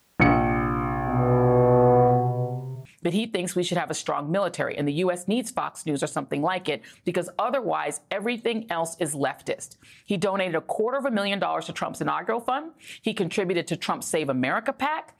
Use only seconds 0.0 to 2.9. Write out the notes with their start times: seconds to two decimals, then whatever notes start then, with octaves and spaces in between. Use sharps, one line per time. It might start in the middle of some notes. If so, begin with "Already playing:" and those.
0.20 A#1 C3 C#7
1.08 B2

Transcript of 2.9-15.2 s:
but he thinks we should have a strong military and the U.S. needs Fox News or something like it because otherwise everything else is leftist. He donated a quarter of a million dollars to Trump's inaugural fund. He contributed to Trump's Save America PAC.